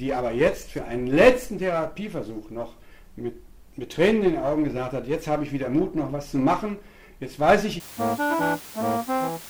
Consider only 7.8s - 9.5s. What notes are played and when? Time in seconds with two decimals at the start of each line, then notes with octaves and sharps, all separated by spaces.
7.98 A2 A#3
8.19 D4
8.30 E4
8.39 E3 D4
8.76 A3
8.81 A2 A#3
9.08 C4
9.21 E3